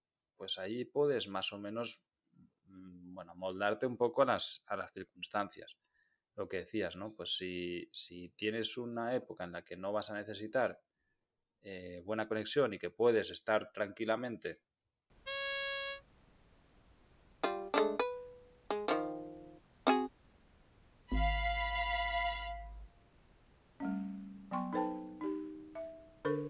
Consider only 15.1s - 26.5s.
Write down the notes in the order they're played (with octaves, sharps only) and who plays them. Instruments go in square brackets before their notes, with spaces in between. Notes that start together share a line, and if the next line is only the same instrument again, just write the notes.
[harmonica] C#5
[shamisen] G3 F4
G#3 A3 D4
B4
G#3
D#3 F3
C4 F#4 G#4
[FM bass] G#1 [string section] F5 B5
[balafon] G3 A3 C#4
F#3 B3 G5 C6 C#6
D#4 A4 B4 C5 G5 A5
D#4 G4
E5
D3 D4 A4 A#4 C5 C#6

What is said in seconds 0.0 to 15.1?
pues ahí puedes más o menos, mm, bueno, moldarte un poco a las, a las circunstancias. Lo que decías, ¿no? Pues si, si, tienes una época en la que no vas a necesitar eh, buena conexión y que puedes estar tranquilamente